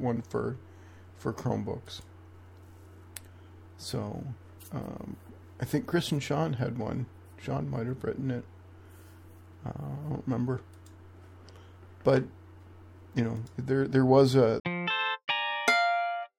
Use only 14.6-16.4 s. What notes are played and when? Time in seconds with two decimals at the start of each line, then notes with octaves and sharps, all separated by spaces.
14.66 F3
14.87 A4 C5
15.29 D5 G#5 A#5
15.68 F5